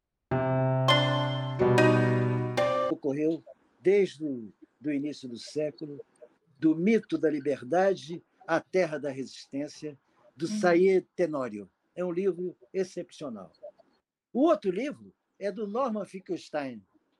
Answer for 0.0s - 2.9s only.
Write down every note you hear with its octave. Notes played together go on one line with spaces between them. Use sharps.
C3
D4 C6
B2 G3 F#4
D#4
C4 D5 D6